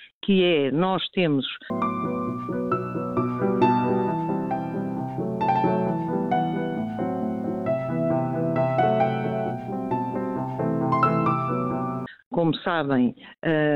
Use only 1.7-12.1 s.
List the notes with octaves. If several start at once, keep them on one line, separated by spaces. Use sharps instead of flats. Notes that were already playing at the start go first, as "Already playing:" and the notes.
Already playing: A2 F#3 B3 C6
A2 D6
F#3 B3
B2
F#3 B3
B2 E6
F#3 B3
B2 D6
G3 B3
B2 A5
G3 B3
E3
G3 C4
E3 G5
G3 C4
C3
F#3 A3
C3 A5
G5
A5
F#3 A3
E3
G3 B3
E3 F#5
G3 B3
A2
F#3 C4
A2
F#3 C4
C3 E5
E3 B3
C3
E3 B3
C3 E5
F#3 A3 F#5
C3 G5
F#3 A3
B2
G3 C4
B2 A5
G3 C4
C3
E3 A3 C4
C3
C6
E3 A3 C4 E6
C3 D6
F#3 B3
C3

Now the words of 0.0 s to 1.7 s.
que é nós temos